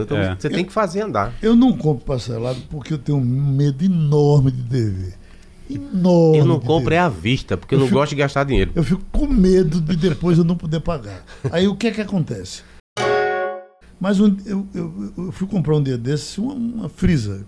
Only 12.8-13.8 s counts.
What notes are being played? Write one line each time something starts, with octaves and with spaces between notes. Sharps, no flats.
G#3 F#4 C#5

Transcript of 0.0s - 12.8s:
Então é. você tem que fazer andar. Eu não compro parcelado porque eu tenho um medo enorme de dever enorme. Eu não compro é à vista, porque eu, eu não fico, gosto de gastar dinheiro. Eu fico com medo de depois eu não poder pagar. Aí o que é que acontece?